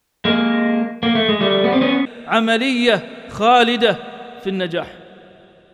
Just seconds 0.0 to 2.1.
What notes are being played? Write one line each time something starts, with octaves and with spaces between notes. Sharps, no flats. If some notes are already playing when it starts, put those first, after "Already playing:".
G#3 A#3
A#3
A3
G#3
G3 A3
B3
C4
B3 C#4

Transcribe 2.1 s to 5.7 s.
عملية خالدة في النجاح.